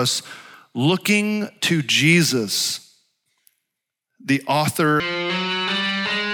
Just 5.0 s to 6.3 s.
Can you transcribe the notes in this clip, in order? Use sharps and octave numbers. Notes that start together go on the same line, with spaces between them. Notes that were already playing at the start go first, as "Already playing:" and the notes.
Already playing: F3
F#3
G3
G#3